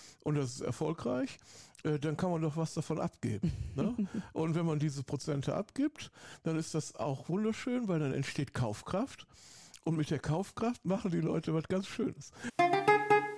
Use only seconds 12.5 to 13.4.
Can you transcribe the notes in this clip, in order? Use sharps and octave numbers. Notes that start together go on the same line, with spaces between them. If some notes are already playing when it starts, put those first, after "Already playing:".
F4
G4
G#4
G#4